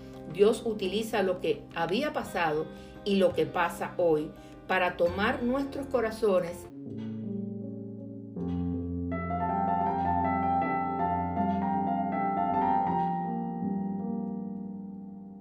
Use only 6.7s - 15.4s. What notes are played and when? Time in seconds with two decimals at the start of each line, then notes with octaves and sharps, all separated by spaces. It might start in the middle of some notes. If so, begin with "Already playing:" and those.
Already playing: C#3
6.86 A2
7.23 G3
7.61 C#4
7.98 C#4
8.36 F2
8.74 F2
9.12 F2 E5
9.30 F5
9.40 A5
9.49 G3 E5 G5
9.68 F5 A5
9.81 A5
9.86 F2 G5 A#5
10.05 F5 A5
10.24 G3 E5 G5
10.43 E5 G5
10.62 D3 E5 G5
10.99 F2 F5 A5
11.36 G2 F5 A5
11.62 G5 A#5
11.74 D3
11.87 F5
12.12 D3 E5 G5
12.37 F5 A5
12.49 G1 A5
12.61 G5 A#5
12.87 F3 G5 A#5
13.24 A#3
13.62 G2
13.99 A#3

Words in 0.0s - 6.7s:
Dios utiliza lo que había pasado y lo que pasa hoy para tomar nuestros corazones